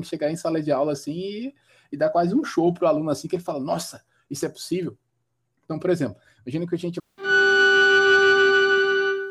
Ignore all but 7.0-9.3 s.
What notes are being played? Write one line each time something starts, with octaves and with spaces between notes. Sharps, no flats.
G4 F#6